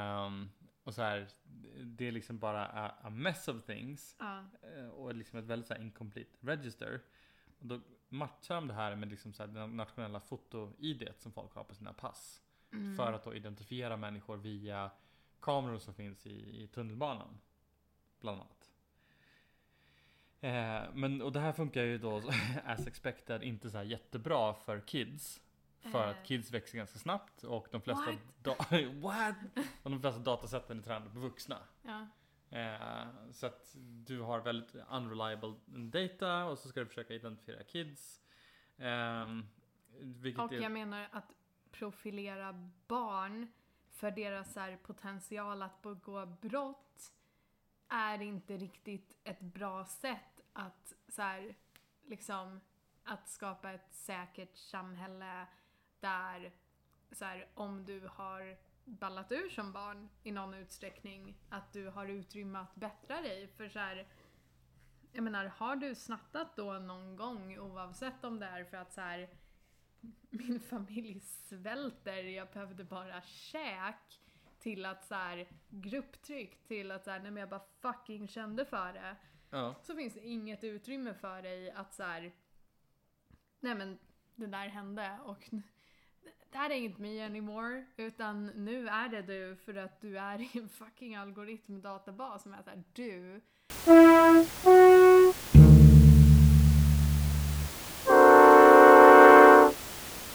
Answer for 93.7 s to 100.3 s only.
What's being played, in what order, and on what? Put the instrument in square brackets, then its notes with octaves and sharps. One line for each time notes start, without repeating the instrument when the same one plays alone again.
[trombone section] E4
F#4
[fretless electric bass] D2 D#3
[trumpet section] C4 D4 F#4 A4 A#4 C5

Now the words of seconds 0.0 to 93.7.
Och så här, det är liksom bara a, a mess of things. Ja. Eh, och liksom ett väldigt så här incomplete register. Och då matchar de det här med liksom så här det nationella foto-id som folk har på sina pass. Mm. För att då identifiera människor via kameror som finns i, i tunnelbanan. Bland annat. Eh, men och det här funkar ju då as expected inte så jättebra för kids. För Eh. att kids växer ganska snabbt och de flesta, What? What? Och de flesta datasätten är tränade på vuxna. Ja. Eh, så att du har väldigt unreliable data och så ska du försöka identifiera kids. Eh, Och är, jag menar att profilera barn för deras här, potential att begå brott är inte riktigt ett bra sätt att så här, liksom att skapa ett säkert samhälle där så här, om du har ballat ur som barn i någon utsträckning att du har utrymme att bättra dig för så här jag menar, har du snattat då någon gång oavsett om det är för att så här min familj svälter, jag behövde bara käk till att så här grupptryck till att så här, nej men jag bara fucking kände för det. ja, Så finns det inget utrymme för dig att så här, nej men det där hände och det här är inte me anymore utan nu är det du för att du är i en fucking algoritmdatabas som är såhär, du